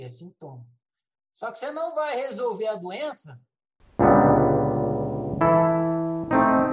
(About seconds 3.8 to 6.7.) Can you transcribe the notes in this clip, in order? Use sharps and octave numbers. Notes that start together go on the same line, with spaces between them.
C#2 A#2 D3 G3 B3
E3 E4 A4
A3 C4 D#4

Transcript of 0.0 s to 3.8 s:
É sintoma. Só que você não vai resolver a doença